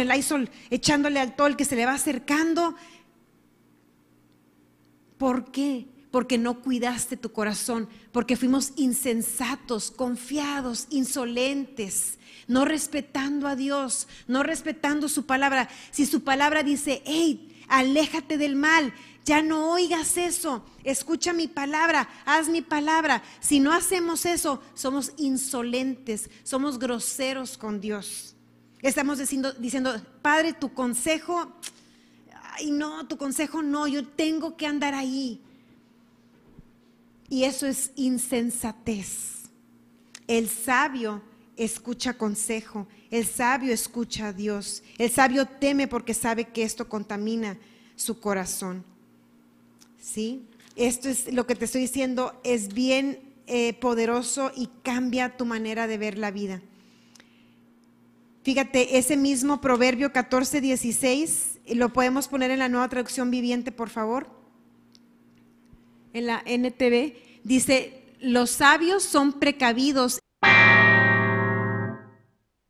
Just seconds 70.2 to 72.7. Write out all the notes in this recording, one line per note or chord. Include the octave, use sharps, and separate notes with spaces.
A2 C3 F#3 G#3 G4